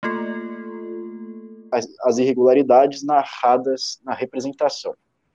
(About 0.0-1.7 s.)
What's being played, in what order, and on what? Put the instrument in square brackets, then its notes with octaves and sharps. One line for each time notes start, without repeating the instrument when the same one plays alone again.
[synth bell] A3 A#3 F4 A4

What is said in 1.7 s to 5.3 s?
as, irregularidades narradas na representação.